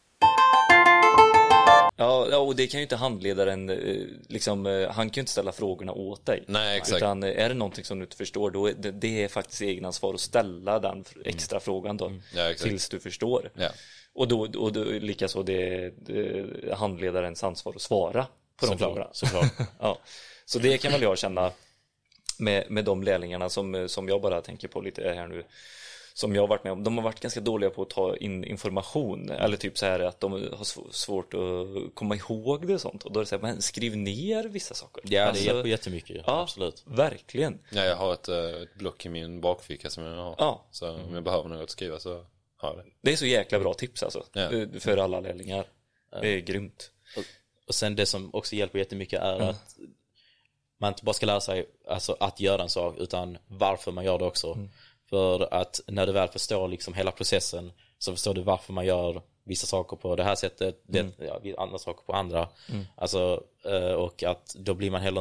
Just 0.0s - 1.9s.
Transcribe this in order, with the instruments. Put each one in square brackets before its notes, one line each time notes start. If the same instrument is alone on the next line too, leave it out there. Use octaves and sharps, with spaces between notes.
[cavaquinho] C5 [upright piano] A5
[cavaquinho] C5
G5
[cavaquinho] F4 [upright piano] C6
[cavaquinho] F4
A4
[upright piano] C6
[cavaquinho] A4 [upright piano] A5
[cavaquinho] A4 [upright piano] A5
[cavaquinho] C5 [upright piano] G5
[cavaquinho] D5 [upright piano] F5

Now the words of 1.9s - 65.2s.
Ja, och det kan ju inte handledaren, eh, liksom, eh, han kan ju inte ställa frågorna åt dig. Nej, exakt. Utan eh, är det någonting som du inte förstår, då är det, det är faktiskt egenansvar att ställa den f- extra frågan då. Mm. Ja, tills du förstår. Ja. Och då, och då likaså det, det handledarens ansvar att svara på de frågorna. Såklart, såklart. Ja, så det kan väl jag känna med, med de lärlingarna som, som jag bara tänker på lite här nu som jag har varit med om, de har varit ganska dåliga på att ta in information eller typ så här att de har sv- svårt att komma ihåg det och sånt och då är det så här, men skriv ner vissa saker. Ja, det Alltså, hjälper jättemycket. Ja, Absolut. verkligen. Ja, jag har ett, eh, ett block i min bakficka som jag har. Ja. Så om jag behöver något att skriva så har jag det. Det är så jäkla bra tips alltså, Ja. eh, för alla lärlingar. Det är grymt. Och sen det som också hjälper jättemycket är att man inte bara ska lära sig alltså, att göra en sak utan varför man gör det också. För att när du väl förstår liksom hela processen så förstår du varför man gör vissa saker på det här sättet, det, ja, andra saker på andra. Alltså, eh, och att då blir man heller